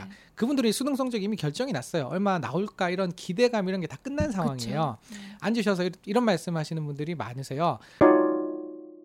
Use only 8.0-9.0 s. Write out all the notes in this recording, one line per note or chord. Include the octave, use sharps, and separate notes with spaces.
D#4 F4 F#4 C#5 D5 G#5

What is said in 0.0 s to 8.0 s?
네. 그분들이 수능 성적이 이미 결정이 났어요. 얼마 나올까 이런 기대감 이런 게 다 끝난 상황이에요. 그쵸. 네. 앉으셔서 이- 이런 말씀 하시는 분들이 많으세요.